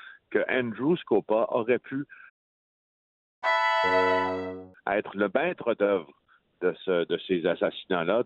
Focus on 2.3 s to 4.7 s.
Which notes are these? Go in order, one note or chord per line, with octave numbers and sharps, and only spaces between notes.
E5 F#5 A5 B5
F#2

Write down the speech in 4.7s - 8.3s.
être le maître d'œuvre de, ce, de ces assassinats-là.